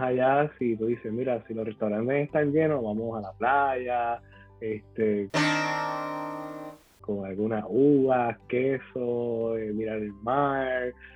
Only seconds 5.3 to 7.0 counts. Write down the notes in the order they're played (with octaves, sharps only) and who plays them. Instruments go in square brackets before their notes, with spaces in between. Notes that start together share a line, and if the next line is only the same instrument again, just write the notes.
[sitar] D#3 C4 D4